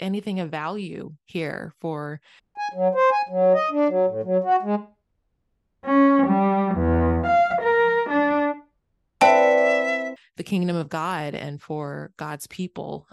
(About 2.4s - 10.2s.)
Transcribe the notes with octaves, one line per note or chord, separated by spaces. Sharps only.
G#5
F#3
C5
G#5
F#3
D#5
D4
F#3
A2
F#3
F#4
G#3
C#4
G3
E2
F5
A#4
D4
C4 E4 B4 D5 E5 F#5 G5 A5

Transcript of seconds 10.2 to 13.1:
the kingdom of God and for God's people